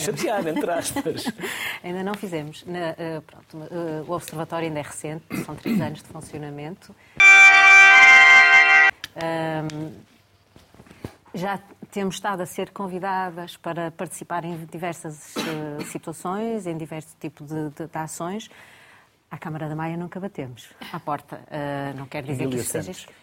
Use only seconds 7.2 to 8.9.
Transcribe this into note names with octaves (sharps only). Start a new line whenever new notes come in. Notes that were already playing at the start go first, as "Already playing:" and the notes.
Already playing: A#3 D#4 G4 D6
D6
C6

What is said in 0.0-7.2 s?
E chatear, entre aspas. ainda não fizemos. Na, uh, pronto, uh, o Observatório ainda é recente, são três anos de funcionamento.